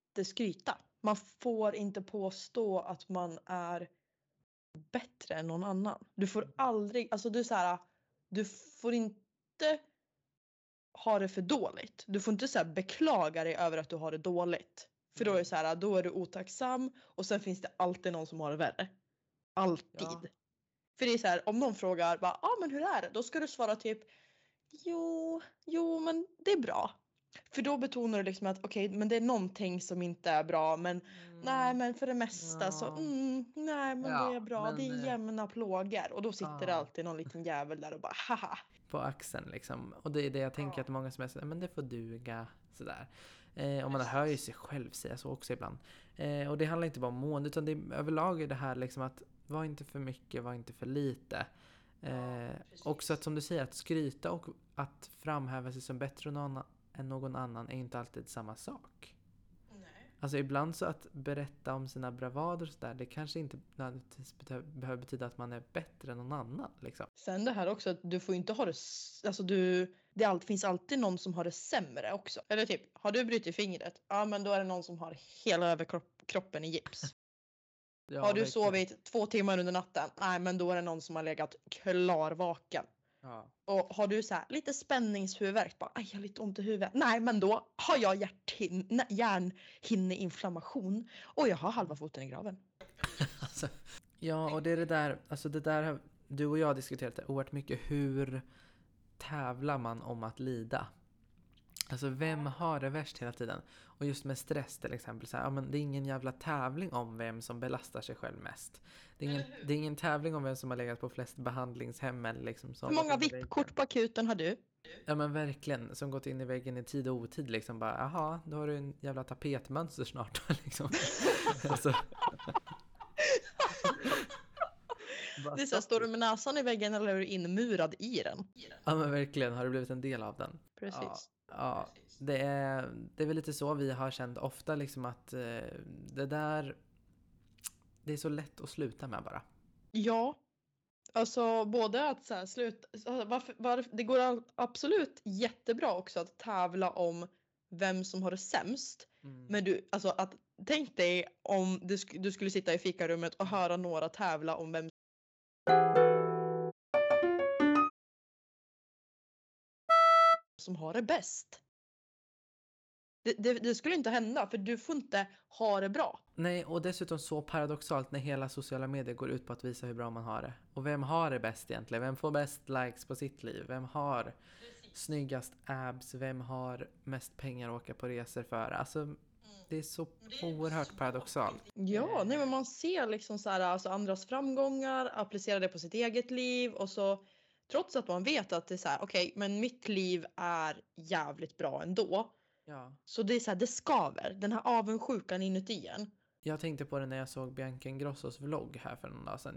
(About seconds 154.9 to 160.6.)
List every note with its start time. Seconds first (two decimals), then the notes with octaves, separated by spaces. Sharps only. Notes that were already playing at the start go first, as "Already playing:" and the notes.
155.67 E3 G4 G#4 C5 F#5
155.95 E3 F#4 A4 B4
156.94 D5
157.10 D5
157.22 F4
157.39 C#5
157.60 D4
157.75 D#6
159.90 E5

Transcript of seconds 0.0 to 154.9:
skryta. Man får inte påstå att man är bättre än någon annan. Du får aldrig, alltså du är så här, du får inte ha det för dåligt. Du får inte så beklaga dig över att du har det dåligt. För då är det så här, då är du otacksam och sen finns det alltid någon som har det värre. Alltid. Ja. För det är så här, om någon frågar bara, ah, men hur är det? Då ska du svara typ, jo, jo men det är bra. För då betonar du liksom att okej, men det är någonting som inte är bra men nej men för det mesta så Ja. mm, nej men Ja, det är bra, men, det är eh, jämna plågor och då sitter det ja. alltid någon liten jävel där och bara haha. på axeln liksom. Och det är det jag tänker att många som är sådär, men det får duga. Sådär. Eh, och man hör ju sig själv säga så också ibland. Eh, och det handlar inte bara om mående utan det är, överlag är det här liksom att var inte för mycket, var inte för lite. Eh, också att som du säger, att skryta och att framhäva sig som bättre än någon, än någon annan är inte alltid samma sak. Alltså ibland så att berätta om sina bravader och sådär, det kanske inte nödvändigtvis behöver betyda att man är bättre än någon annan. Liksom. Sen det här också att du får inte ha det, alltså du, det all, finns alltid någon som har det sämre också. Eller typ, har du brutit fingret? Ja men då är det någon som har hela överkroppen i gips. Ja, har du verkligen. sovit två timmar under natten? Nej men då är det någon som har legat klarvaken. Ja. Och har du så här lite spänningshuvudvärk, bara aj jag har lite ont i huvudet. Nej men då har jag hjärthin- hjärnhinneinflammation och jag har halva foten i graven. Alltså, ja, och det är det där, alltså det där har du och jag har diskuterat det oerhört mycket. Hur tävlar man om att lida? Alltså vem har det värst hela tiden? Och just med stress till exempel, så här, ja, men det är ingen jävla tävling om vem som belastar sig själv mest. Det är ingen, det är ingen tävling om vem som har legat på flest behandlingshem eller liksom som Hur många. VIP-kort på akuten har du? Ja men verkligen, som gått in i väggen i tid och otid liksom bara, jaha, då har du en jävla tapetmönster snart liksom. alltså. Det är så här, står du med näsan i väggen eller är du inmurad i den? Ja men verkligen, har du blivit en del av den? Precis. Ja, ja det, är, det är väl lite så vi har känt ofta liksom att eh, det där, det är så lätt att sluta med bara. Ja. Alltså både att så här, sluta, alltså, varför, varför, det går absolut jättebra också att tävla om vem som har det sämst. Men du, alltså att tänk dig om du, du skulle sitta i fikarummet och höra några tävla om vem